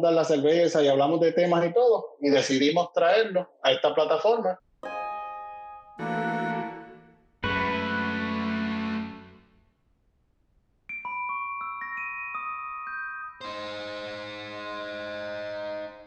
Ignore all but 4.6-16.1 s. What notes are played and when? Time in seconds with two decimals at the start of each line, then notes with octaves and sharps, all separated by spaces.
4.83 D#5 G#5
5.99 E3 A3 A#3 D4 F#4 A4 B4
7.44 F#2 G#3 A3 F#4 B4
10.89 D7
11.05 B5
11.29 C#6
11.61 E6
11.81 A#6
11.97 D#7
12.35 D#6
12.87 G6
13.41 D#4 C5